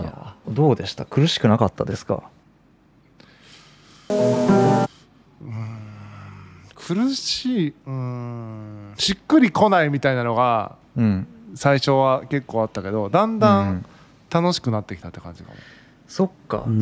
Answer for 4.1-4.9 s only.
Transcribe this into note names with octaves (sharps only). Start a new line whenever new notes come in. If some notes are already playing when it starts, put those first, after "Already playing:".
Already playing: G#3 B3
B2
B2
G3
D3